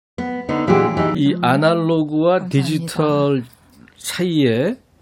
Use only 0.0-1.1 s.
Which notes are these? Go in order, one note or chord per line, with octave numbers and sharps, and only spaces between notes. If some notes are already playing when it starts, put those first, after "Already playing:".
B3
D3 B3 D#4
A#2 E3 G#3 D4 F#4 G4
E3 D#4